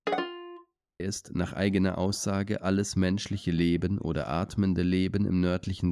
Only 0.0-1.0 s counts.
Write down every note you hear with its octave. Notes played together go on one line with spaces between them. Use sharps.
G#4
F#5
F4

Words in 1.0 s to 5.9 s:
ist, nach eigener Aussage alles menschliche Leben oder atmende Leben im nördlichen